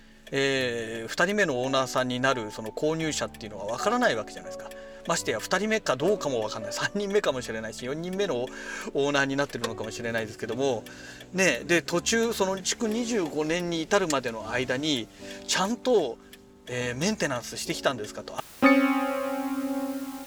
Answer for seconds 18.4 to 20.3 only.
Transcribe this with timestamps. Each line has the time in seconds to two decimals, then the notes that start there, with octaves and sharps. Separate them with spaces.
18.62 C4 C#4 D#6 A6 C#7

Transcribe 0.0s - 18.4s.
えー、2人目のオーナーさんになるその購入者っていうのは分からないわけじゃないですか。ましてや2人目かどうかも分かんない3人目かもしれないし4人目の オーナーになってるのかもしれないですけども ねで途中その築25年に至るまでの間に ちゃんとえー、メンテナンスしてきたんですかと。